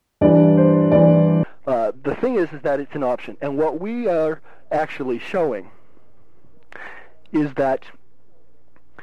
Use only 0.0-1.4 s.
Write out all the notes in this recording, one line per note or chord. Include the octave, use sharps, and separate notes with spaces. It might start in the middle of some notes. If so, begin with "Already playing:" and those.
G2 E3 D5
C5
G2 E3 D5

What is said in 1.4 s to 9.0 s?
Uh, the thing is, is that it's an option, and what we are actually showing is that